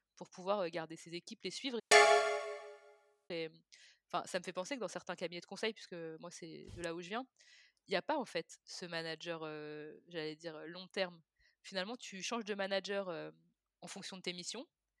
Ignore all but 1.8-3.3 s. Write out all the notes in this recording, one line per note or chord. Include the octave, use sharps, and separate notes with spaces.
G#4 D5 E5 F5 C#6